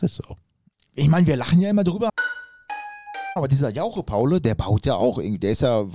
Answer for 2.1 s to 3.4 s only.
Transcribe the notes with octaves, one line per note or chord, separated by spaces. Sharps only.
F#6
G#5
G5